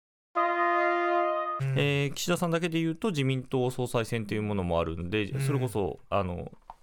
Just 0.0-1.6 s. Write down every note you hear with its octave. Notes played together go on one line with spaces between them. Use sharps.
F4 D#5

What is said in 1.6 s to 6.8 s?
えー、岸田さんだけでいうと自民党総裁選というものもあるんで、それこそ、あの